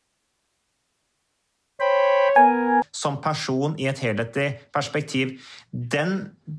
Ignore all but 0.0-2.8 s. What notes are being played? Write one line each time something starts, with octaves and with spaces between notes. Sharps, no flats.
C5 C#5 G5 B5
B3 A#4 G#5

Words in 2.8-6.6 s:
som person i et helhetlig perspektiv. Den,